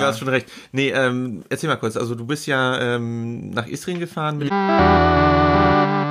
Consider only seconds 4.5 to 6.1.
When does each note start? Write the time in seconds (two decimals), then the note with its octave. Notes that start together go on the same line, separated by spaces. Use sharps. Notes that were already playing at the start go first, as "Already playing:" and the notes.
Already playing: G3
4.69 E4
4.78 E2 D4 F#4
5.17 D3
5.54 G3